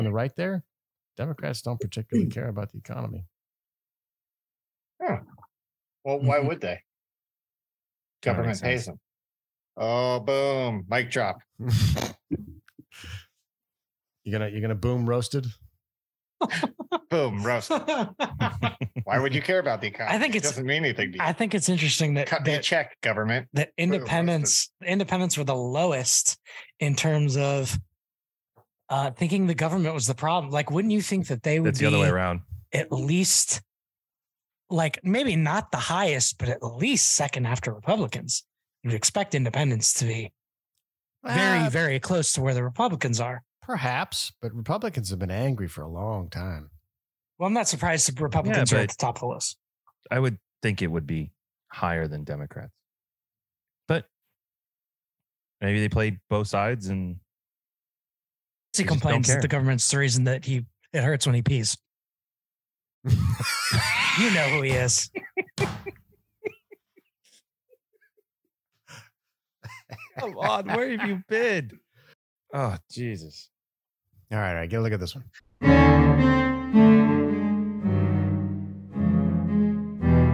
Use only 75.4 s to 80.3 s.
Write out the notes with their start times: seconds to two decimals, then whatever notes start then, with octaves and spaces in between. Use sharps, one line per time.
75.64 D#2 D3 C#4
76.19 C4
76.73 F#2 D3 A3
77.28 G#3
77.82 G2 D#3 F#3
78.92 F2 C#3 E3 G#3
79.47 G#3
80.01 E2 B2 G3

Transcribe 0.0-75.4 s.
on the right there, Democrats don't particularly care about the economy. Well, why Mhm. would they? Government pays them. Oh, boom! Mic drop. You're gonna you're gonna boom roasted. Boom! roasted. Why would you care about the economy? I think it doesn't mean anything to you. I think it's interesting that Cut me that, check, government. that independents independents were the lowest in terms of uh, thinking the government was the problem. Like, wouldn't you think that they would That's the be other way around. at least like maybe not the highest, but at least second after Republicans? You'd expect independents to be very, Ah, very close to where the Republicans are. perhaps, but Republicans have been angry for a long time. Well, I'm not surprised the Republicans are at the top of the list. I would think it would be higher than Democrats. But maybe they play both sides and He They just don't complains that the government's the reason that he it hurts when he pees. You know who he is. come on, where have you been? Oh, Jesus. All right, all right, get a look at this one.